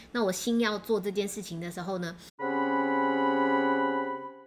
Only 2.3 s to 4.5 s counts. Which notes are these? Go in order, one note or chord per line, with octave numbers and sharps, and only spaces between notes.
C#3 C4 C#4 G4 F#5 B5